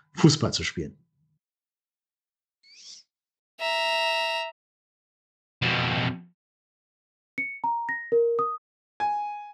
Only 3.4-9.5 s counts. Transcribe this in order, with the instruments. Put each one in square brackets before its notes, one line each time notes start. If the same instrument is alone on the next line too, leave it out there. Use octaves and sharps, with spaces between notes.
[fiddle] E5 A#5
[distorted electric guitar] F2 B2
[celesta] C#7
A#5
A#6
A#4
D#6
[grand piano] G#5